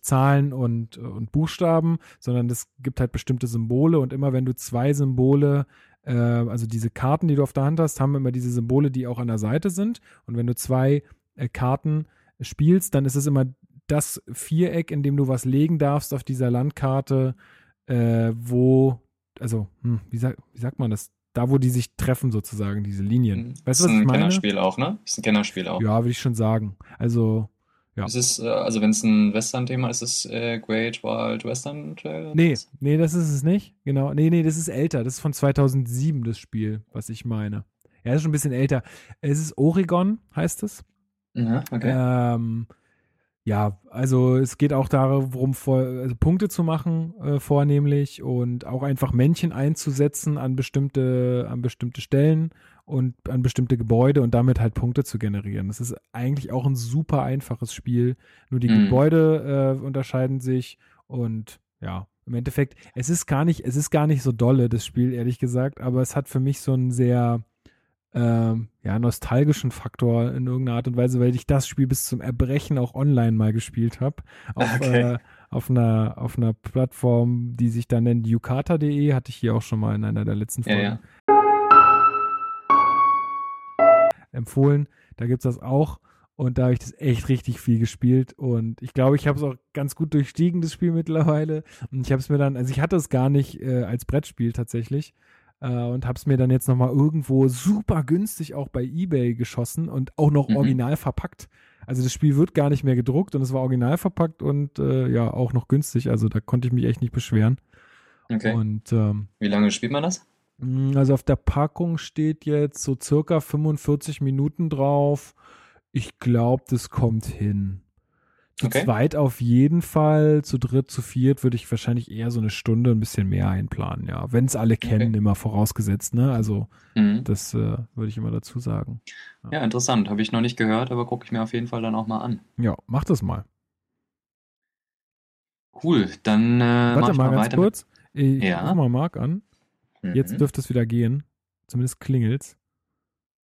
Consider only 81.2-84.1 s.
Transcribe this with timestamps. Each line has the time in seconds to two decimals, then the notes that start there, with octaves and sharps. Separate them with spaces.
81.28 G#4
81.71 E6
82.70 C#6
83.79 E5